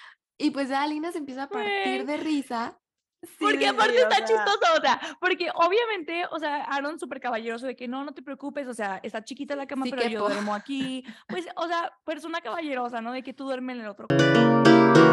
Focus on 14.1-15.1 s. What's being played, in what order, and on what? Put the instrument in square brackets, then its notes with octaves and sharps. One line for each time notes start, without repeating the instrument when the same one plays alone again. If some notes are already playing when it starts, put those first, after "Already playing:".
Already playing: [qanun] C#3 E3 E4
B4 D5
A#3
A#3 E4 G4
E3 F#4 A#4